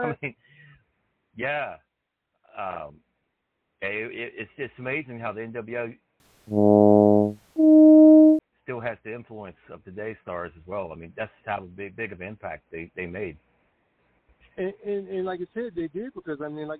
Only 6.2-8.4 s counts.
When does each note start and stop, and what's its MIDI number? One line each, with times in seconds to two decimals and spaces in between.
6.50 7.27 44
7.59 8.34 63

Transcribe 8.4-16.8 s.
still has the influence of today's stars as well. I mean, that's how big big of impact they they made. And, and and like I said, they did because I mean, like